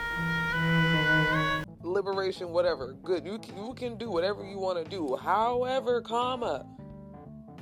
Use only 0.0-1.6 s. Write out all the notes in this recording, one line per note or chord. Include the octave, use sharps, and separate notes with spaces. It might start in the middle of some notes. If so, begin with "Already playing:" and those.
Already playing: A#4
E3
E3 B4
D#3
C#5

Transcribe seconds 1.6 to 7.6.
liberation, whatever, good. You you can do whatever you want to do. However, comma,